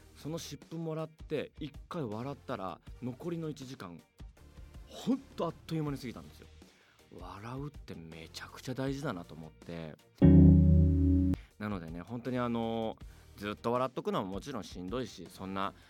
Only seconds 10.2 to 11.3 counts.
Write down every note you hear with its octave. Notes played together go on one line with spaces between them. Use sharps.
E2 D#3 F#3 C#4